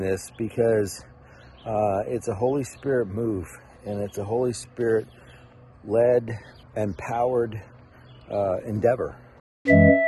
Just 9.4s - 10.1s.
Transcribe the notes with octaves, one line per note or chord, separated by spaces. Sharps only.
F#2 E3 G#3 E5